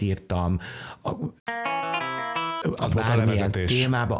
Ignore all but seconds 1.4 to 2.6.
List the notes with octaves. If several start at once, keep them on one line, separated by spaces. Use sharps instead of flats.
A#3
E3 C#4
E3
F4
C3 E4
A#3
E3 E4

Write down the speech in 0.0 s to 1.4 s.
írtam, a, a